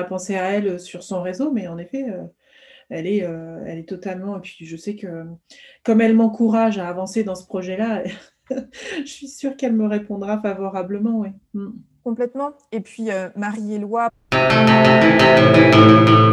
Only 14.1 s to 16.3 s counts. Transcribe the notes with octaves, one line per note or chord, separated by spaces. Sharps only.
C3
A3
C3
C3
E3
C3
A2
E3
A2
A2
A2